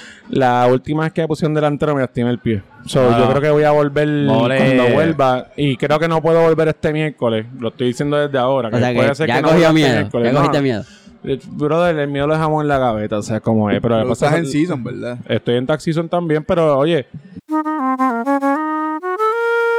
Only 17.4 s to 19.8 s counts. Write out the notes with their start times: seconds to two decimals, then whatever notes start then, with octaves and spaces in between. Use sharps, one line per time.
17.49 D#4
17.64 D#4
17.79 C4
17.98 C4
18.10 A#3
18.25 C#4
18.41 C#4
18.56 D#4
19.02 F#4
19.18 A4
19.32 A#4